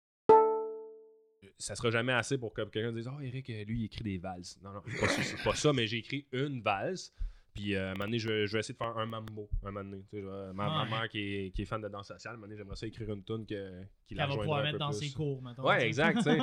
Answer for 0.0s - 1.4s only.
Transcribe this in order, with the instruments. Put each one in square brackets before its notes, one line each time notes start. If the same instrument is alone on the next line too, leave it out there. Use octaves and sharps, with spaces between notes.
[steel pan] A4